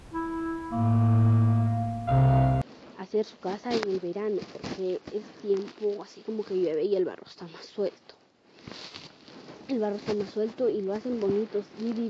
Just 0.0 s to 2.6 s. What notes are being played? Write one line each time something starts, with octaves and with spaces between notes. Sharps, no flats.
E4
A2 A#3
C2 C3 F5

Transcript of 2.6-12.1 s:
hacer su casa en el verano porque es tiempo así como que llueve y el barro está más suelto el barro está más suelto y lo hacen bonitos y